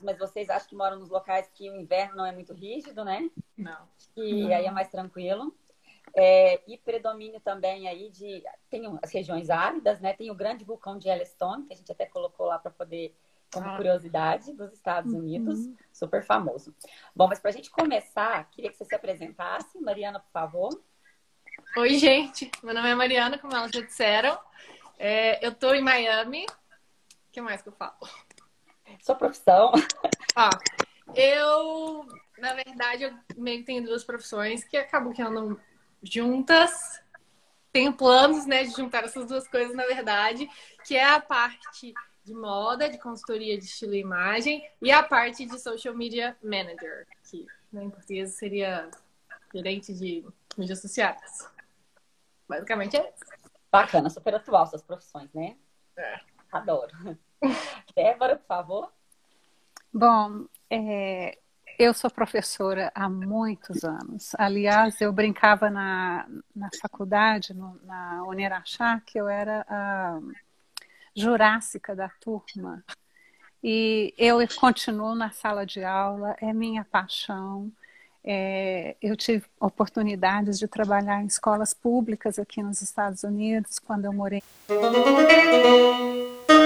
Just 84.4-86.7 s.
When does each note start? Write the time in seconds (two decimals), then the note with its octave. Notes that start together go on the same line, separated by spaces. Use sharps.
84.70 G#3
84.82 A#3
84.94 B3
85.06 C#4
85.18 D#4
85.29 E4
85.41 E4
85.52 B3
85.63 B3
86.49 D#4